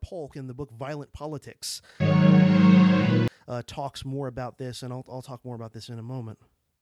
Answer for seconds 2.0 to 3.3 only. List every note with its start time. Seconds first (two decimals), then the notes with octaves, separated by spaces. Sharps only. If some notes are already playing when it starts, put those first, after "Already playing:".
Already playing: G#2 D#3 F#3 C#5
2.43 C5
2.96 A#2 B4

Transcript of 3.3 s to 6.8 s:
uh, talks more about this, and I'll, I'll talk more about this in a moment.